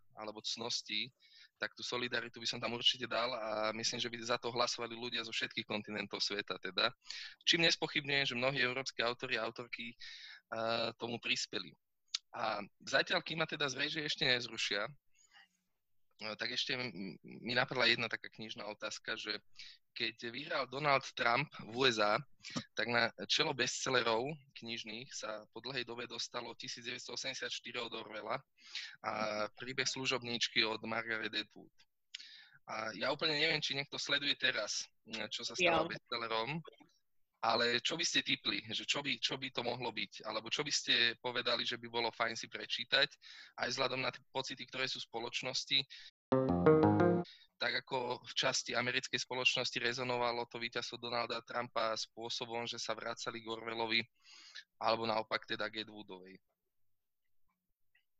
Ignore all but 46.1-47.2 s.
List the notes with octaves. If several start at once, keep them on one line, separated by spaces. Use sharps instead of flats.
C3
F2
D#3
G#2
F3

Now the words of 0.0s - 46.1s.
alebo cností, tak tú solidaritu by som tam určite dal a myslím, že by za to hlasovali ľudia zo všetkých kontinentov sveta. Teda. Čím nespochybňujem, že mnohí európske autory a autorky uh, tomu prispeli. A zatiaľ, kým ma teda z režie ešte nezrušia, tak ešte mi napadla jedna taká knižná otázka, že keď vyhral Donald Trump v USA, tak na čelo bestsellerov knižných sa po dlhej dobe dostalo 1984 od Orwella a príbeh služobníčky od Margaret Atwood. A ja úplne neviem, či niekto sleduje teraz, čo sa stalo ja. bestsellerom, ale čo by ste typli, že čo by, čo by to mohlo byť? Alebo čo by ste povedali, že by bolo fajn si prečítať, aj vzhľadom na pocity, ktoré sú v spoločnosti,